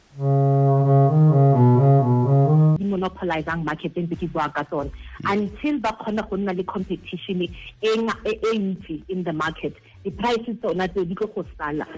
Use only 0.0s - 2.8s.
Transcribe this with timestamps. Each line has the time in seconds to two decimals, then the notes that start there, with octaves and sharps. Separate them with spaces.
0.12 C#3
0.82 C#3
1.07 D#3
1.29 C#3
1.53 B2
1.76 C#3
2.00 B2
2.23 C#3
2.45 D#3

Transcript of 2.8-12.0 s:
di monopolizang market tse ke bua ka tsone. Until ba kgona go nna le competition e ntsi in the market the prices tsona tse di tlo go sala.